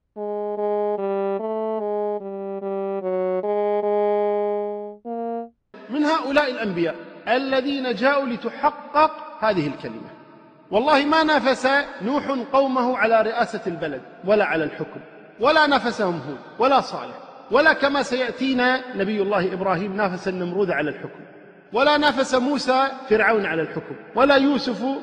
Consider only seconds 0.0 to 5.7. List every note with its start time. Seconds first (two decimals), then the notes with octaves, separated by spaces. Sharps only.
0.17 G#3
0.58 G#3
0.98 G3
1.40 A3
1.80 G#3
2.21 G3
2.62 G3
3.02 F#3
3.43 G#3
3.83 G#3
5.06 A#3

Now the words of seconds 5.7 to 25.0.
من هؤلاء الأنبياء الذين جاءوا لتحقق هذه الكلمة. والله ما نافس نوح قومه على رئاسة البلد ولا على الحكم ولا نافسهم هود ولا صالح ولا كما سيأتينا نبي الله إبراهيم نافس النمرود على الحكم. ولا نافس موسى فرعون على الحكم ولا يوسف